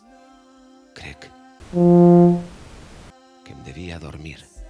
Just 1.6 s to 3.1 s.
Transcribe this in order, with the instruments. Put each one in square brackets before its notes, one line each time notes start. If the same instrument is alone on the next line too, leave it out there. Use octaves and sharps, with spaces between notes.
[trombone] F3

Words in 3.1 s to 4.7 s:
que em devia dormir,